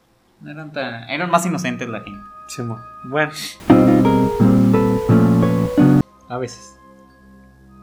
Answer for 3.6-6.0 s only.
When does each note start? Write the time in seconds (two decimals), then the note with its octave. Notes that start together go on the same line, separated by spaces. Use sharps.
3.70 B2 G3 C4 D#4 F4
3.87 D#4 F4
4.05 G#4 A#4
4.40 A#2 G3 C4
4.74 A4 B4
5.09 A#2 F3 A3 C#4
5.42 B4 C#5
5.78 C#3 F#3 B3 D4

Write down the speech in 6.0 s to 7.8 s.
a veces.